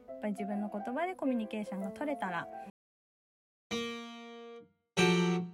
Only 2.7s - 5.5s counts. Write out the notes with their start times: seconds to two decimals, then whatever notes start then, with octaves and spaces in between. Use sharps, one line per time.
3.71 A#3
4.97 F3 F#3 F#4 G4 A4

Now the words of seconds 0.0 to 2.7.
ぱり自分の言葉でコミュニケーションが取れたら